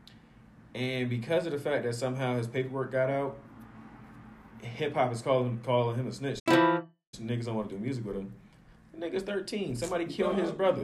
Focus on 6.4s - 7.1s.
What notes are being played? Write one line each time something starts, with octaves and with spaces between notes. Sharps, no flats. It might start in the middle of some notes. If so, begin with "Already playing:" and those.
E3 F3 E4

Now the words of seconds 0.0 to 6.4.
And because of the fact that somehow his paperwork got out, hip hop is calling calling him a snitch.